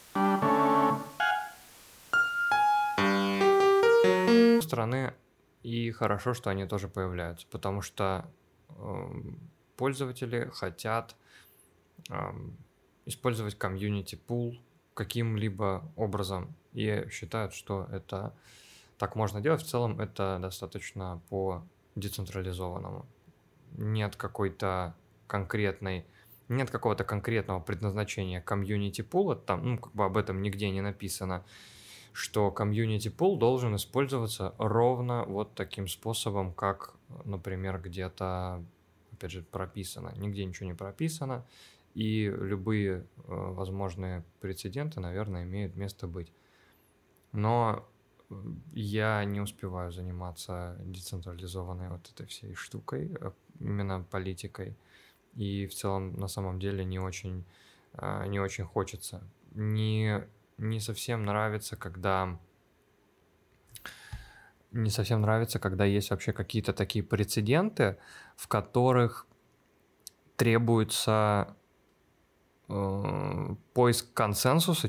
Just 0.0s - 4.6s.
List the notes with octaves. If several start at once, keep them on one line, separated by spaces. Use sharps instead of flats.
G3 D4
D3 A3 C#4
F5 F#5 G#5
F6
G#5
G2
G4
G4
A#4
F#3
A#3